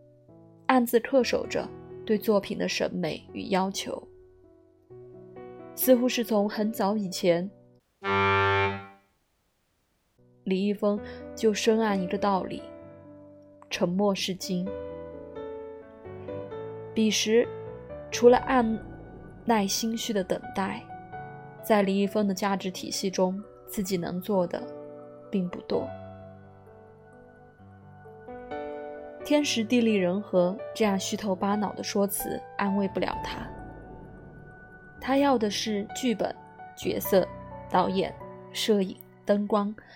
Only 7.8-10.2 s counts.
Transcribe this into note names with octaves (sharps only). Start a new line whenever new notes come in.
G2 G3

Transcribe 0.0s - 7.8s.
暗自恪守着对作品的审美与要求，似乎是从很早以前。